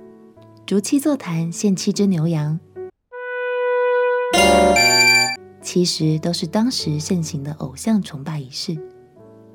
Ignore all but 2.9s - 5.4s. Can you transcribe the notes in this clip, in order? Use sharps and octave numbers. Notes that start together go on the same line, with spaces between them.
B4
D2 F#3 G3 F4 F5
B2 G5 A5 D7